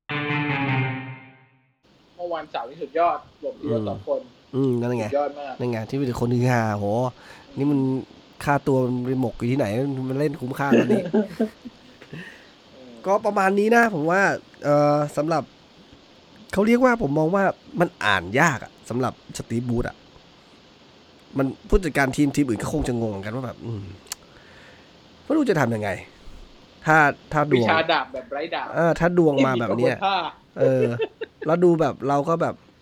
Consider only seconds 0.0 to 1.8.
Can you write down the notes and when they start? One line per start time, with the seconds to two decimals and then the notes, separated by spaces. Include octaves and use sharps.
0.11 D3
0.30 D3
0.50 C#3
0.68 C3